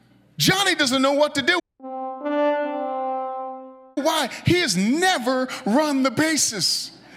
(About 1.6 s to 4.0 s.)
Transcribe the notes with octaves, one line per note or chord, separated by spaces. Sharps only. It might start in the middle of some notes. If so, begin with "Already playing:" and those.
C4
D4
C4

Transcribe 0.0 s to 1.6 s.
Johnny doesn't know what to do.